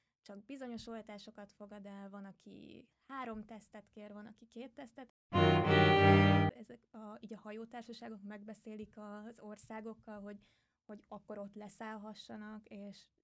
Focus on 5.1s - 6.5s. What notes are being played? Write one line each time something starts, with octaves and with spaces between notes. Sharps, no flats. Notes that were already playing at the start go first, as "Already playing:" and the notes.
F#2 D#3 F#3 F4
G2 D#3 F#3 G4
G2 D#3 G3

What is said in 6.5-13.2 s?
Ezek a, így a hajótársaságok megbeszélik az országokkal, hogy, hogy akkor ott leszállhassanak, és